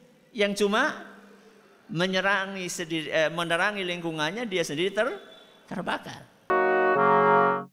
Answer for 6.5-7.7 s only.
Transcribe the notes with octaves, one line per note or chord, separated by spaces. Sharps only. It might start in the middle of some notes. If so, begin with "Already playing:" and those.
Already playing: F#3 A#3 D#4 F#4
C#3 F#3 A#3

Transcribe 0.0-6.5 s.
yang cuma menyerangi sendiri, eh, menerangi lingkungannya dia sendiri ter, terbakar.